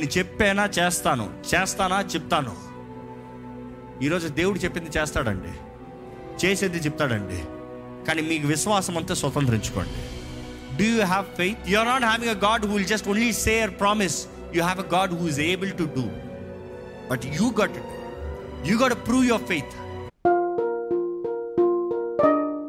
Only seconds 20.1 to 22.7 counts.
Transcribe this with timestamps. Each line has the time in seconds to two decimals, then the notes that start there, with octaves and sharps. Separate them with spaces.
20.25 F4 F5
20.58 A#4
20.91 F4
21.25 A#4
21.58 F4
21.91 A#4
22.19 D5
22.23 D4 D#5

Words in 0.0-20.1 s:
చెప్పేనా చేస్తాను చేస్తానా చెప్తాను. ఈరోజు దేవుడు చెప్పింది చేస్తాడండి. చేసేది చెప్తాడండి. కానీ మీకు విశ్వాసం అంతా స్వతంత్రించుకోండి. Do you have faith you are not having a God who will just only share promise you have a God who is able to do but you got it you got prove your faith